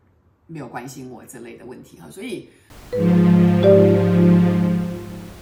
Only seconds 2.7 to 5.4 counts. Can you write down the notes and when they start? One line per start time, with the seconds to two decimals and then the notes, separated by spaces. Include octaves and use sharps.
2.93 G#2 F3 B4
3.63 G4 D5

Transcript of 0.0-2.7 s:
没有关心我这类的问题哈，所以